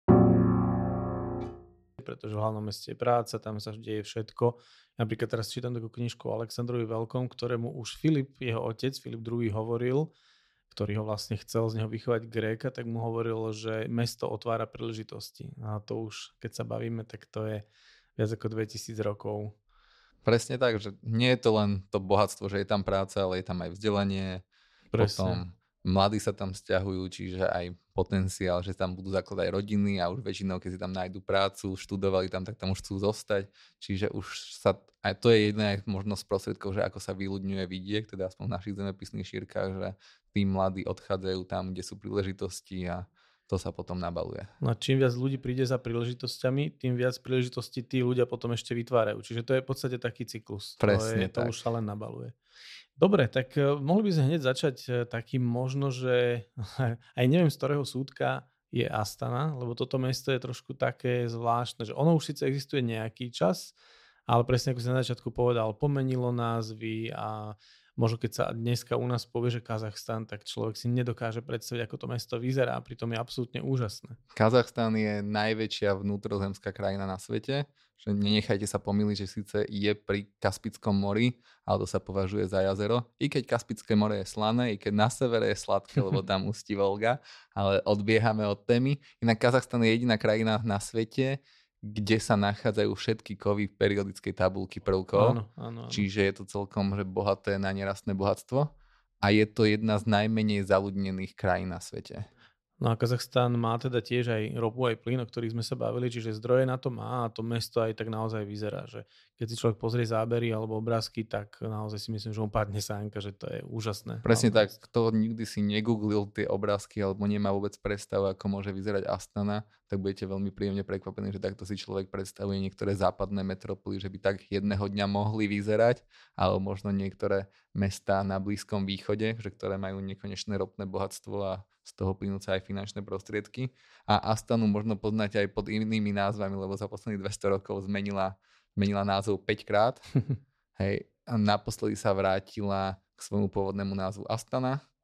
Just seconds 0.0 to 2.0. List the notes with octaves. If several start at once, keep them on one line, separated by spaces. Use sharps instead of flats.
A#1 F2 F#3